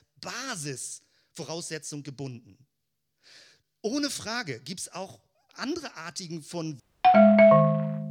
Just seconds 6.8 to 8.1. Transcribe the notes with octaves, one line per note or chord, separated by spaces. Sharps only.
F#5
G#3 E5
E5
D#3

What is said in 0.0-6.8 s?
Basisvoraussetzung gebunden. Ohne Frage gibt es auch andere Artigen von